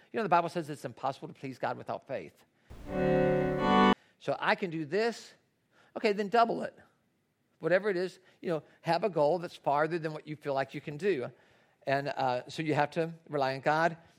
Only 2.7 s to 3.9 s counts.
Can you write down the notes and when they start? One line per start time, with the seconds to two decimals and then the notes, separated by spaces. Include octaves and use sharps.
2.86 D3 F#3 C4 F#4
3.58 G3 B3 D4 F#4 A4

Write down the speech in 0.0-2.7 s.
You know, the Bible says it's impossible to please God without faith.